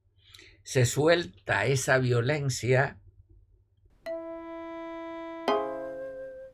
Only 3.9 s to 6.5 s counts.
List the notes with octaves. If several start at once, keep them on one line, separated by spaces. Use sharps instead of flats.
E4 E5
C#3 C5 E5 G#5 C6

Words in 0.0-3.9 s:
se suelta esa violencia